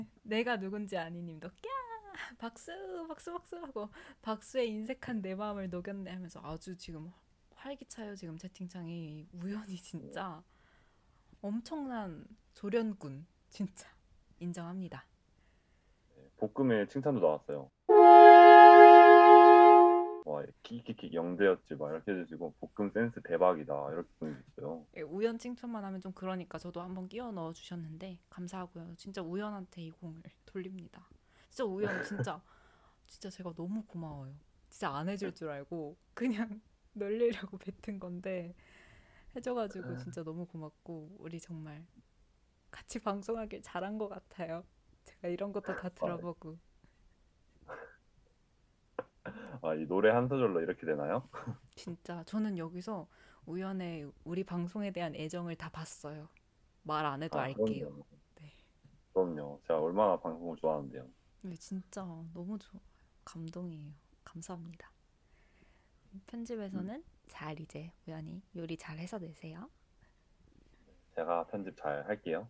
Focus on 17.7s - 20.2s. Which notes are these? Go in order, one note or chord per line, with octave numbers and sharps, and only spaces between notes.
F4 G#4